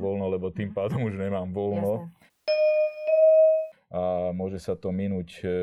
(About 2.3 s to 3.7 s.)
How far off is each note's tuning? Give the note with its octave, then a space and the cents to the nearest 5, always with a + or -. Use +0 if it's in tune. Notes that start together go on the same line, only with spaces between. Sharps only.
D#5 -25
D#5 +30